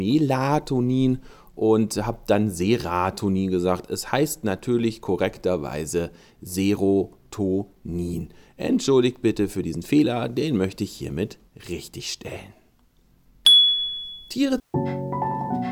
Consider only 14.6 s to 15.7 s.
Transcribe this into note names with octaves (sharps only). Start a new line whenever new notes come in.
F#1 F#2 F#3 A5
B5
A5
B5
A5
B2 F#3 F#5